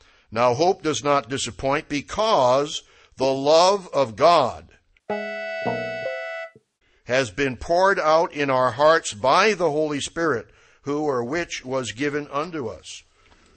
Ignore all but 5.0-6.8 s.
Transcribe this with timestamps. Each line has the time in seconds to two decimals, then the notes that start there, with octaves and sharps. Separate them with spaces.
5.10 G#3 E5 F#5
5.66 B1 A#3 F5
6.05 C5